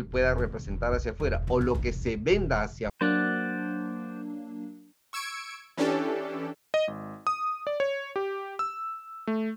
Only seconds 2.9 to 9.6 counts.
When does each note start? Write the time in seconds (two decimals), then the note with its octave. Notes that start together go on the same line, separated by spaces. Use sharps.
3.01 F#3 A#3 D4 C5 D5 F#5
5.13 C#6 E6 G#6 C#7 D7
5.77 E3 C#4 D4 G4 A4
6.74 D#5
6.88 G#1
7.27 D#6
7.67 D5
7.80 C#5
8.16 G4
8.59 E6
9.27 A3